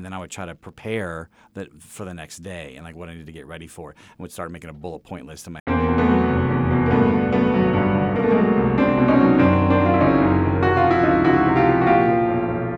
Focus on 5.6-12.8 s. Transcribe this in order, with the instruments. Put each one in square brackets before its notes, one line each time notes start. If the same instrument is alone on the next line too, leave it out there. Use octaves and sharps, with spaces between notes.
[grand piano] E2 A#3 C4
B2
A3 B3
F#3
F1
E2
B2
A#3
G2 A3 B3
D3
F#3 A3 B3
G#1 F#3
G2
D3
B2 A#3
A3
F#3 G#3 A#3
C2
C2 C4 D4
B2
C#4 D#4
F#3
F#2 C4 D4
D#3
C4 D4
F#3
F4
E4
F#1 C#4 D#4
F#2
D#3
C3 F#4
F4
F3
E4
C#2 D#4 F4
C#2 E4 F#4
C3
F4 G4
F3
F#4
A#2 F4 G4
F3
B1
B1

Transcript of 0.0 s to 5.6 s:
then I would try to prepare that for the next day and like what I needed to get ready for, and would start making a bullet point list in my